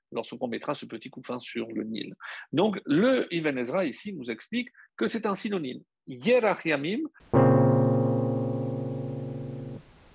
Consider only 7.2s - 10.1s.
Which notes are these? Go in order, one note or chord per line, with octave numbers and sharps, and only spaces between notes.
A#2 C#3 C4